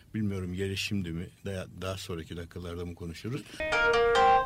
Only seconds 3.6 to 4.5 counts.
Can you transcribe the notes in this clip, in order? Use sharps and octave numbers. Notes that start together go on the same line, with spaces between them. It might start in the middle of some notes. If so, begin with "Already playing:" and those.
Already playing: D#4
A#3 A#4
A#3
G4 C5